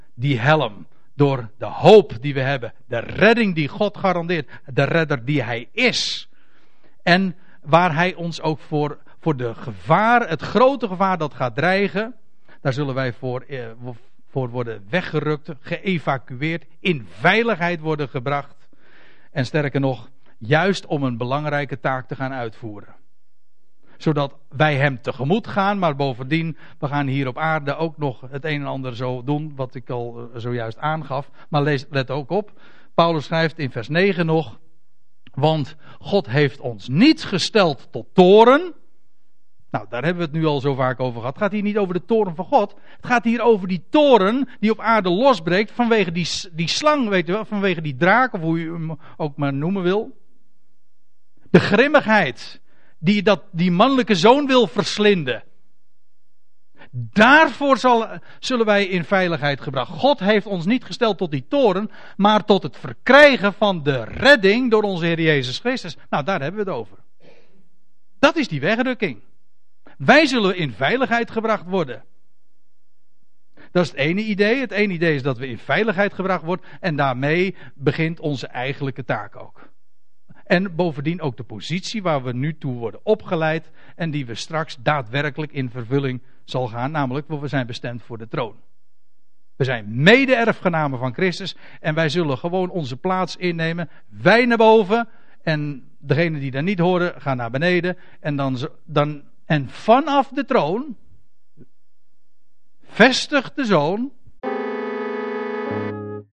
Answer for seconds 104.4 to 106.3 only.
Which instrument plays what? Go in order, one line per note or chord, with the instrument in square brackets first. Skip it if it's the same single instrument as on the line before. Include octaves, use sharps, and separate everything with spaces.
[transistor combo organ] A3 B3 [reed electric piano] C4 G4 [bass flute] G#4
[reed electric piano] G#2 C#4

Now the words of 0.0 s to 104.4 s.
die helm. Door de hoop die we hebben. De redding die God garandeert. De redder die Hij is. En waar Hij ons ook voor, voor de gevaar, het grote gevaar dat gaat dreigen. Daar zullen wij voor, eh, voor worden weggerukt, geëvacueerd, in veiligheid worden gebracht. En sterker nog, juist om een belangrijke taak te gaan uitvoeren zodat wij hem tegemoet gaan. Maar bovendien, we gaan hier op aarde ook nog het een en ander zo doen, wat ik al eh, zojuist aangaf. Maar lees, let ook op. Paulus schrijft in vers 9 nog. Want God heeft ons niet gesteld tot toren. Nou, daar hebben we het nu al zo vaak over gehad. Het gaat hier niet over de toren van God. Het gaat hier over die toren die op aarde losbreekt vanwege die, die slang, weet je wel, vanwege die draak, of hoe je hem ook maar noemen wil. De grimmigheid die dat, die mannelijke zoon wil verslinden. Daarvoor zal, zullen wij in veiligheid gebracht. God heeft ons niet gesteld tot die toren, maar tot het verkrijgen van de redding door onze Heer Jezus Christus. Nou, daar hebben we het over. Dat is die wegrukking. Wij zullen in veiligheid gebracht worden. Dat is het ene idee. Het ene idee is dat we in veiligheid gebracht worden. En daarmee begint onze eigenlijke taak ook. En bovendien ook de positie waar we nu toe worden opgeleid en die we straks daadwerkelijk in vervulling zal gaan, namelijk we zijn bestemd voor de troon. We zijn mede-erfgenamen van Christus en wij zullen gewoon onze plaats innemen. Wij naar boven en degenen die daar niet horen gaan naar beneden. En, dan, dan, en vanaf de troon vestigt de zoon